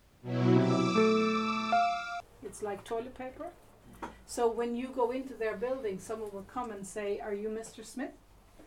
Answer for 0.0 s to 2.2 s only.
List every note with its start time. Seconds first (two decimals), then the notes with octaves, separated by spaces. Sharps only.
0.22 B2 F#3 E4
0.56 C3 D6 E6
0.95 A3 A4 D7
1.72 F5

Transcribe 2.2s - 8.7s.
It's like toilet paper. So when you go into their building, someone will come and say, Are you Mr. Smith?